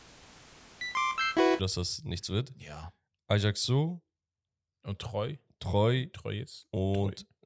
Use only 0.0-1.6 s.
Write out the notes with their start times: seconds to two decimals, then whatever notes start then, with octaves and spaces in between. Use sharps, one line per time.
0.81 B6
0.95 C6 D6
1.18 E6 G6 C7
1.37 E4 F#4 B4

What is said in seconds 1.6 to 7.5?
dass das nichts wird. Ja. Ajaccio, Und treu, Treu treu ist. und